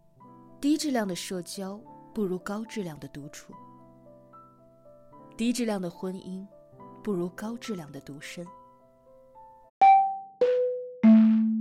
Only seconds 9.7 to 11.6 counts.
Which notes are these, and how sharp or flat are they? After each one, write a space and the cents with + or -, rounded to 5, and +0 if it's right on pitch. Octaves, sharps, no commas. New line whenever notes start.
G5 -10
B4 +15
A3 +5